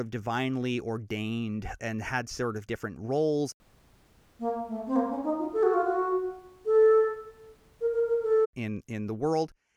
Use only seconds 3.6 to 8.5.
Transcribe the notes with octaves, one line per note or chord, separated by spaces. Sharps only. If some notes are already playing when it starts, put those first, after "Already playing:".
A#3
A3
C4
A#3
C#4
D#4
F4
A4
F#4
F4
F#4
A4
A#4
A#4
A#4
A4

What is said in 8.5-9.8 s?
in, in the world.